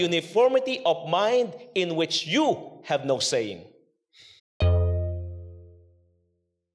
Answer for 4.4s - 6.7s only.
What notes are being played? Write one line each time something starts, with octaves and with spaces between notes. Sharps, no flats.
F2 D#5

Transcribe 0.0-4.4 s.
uniformity of mind in which you have no saying.